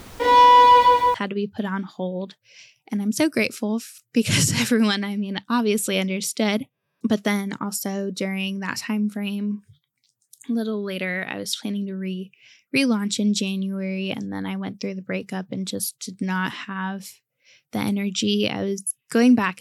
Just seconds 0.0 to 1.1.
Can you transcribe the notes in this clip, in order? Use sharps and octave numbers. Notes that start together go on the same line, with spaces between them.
B4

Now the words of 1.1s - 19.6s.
had to be put on hold. And I'm so grateful f- because everyone, I mean, obviously understood. But then also during that time frame, a little later, I was planning to re relaunch in January, and then I went through the breakup and just did not have the energy. I was going back